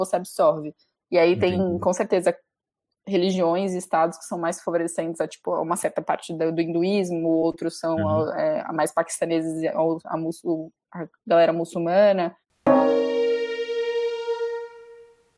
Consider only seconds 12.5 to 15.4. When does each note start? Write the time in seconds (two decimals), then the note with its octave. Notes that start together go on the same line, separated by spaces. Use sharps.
12.67 C4 D#4 A#4 C#5